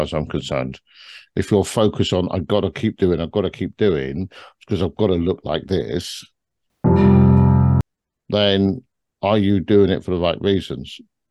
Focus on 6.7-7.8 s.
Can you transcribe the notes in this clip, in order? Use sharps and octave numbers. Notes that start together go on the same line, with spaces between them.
F2 C3 G3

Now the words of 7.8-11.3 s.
then are you doing it for the right reasons?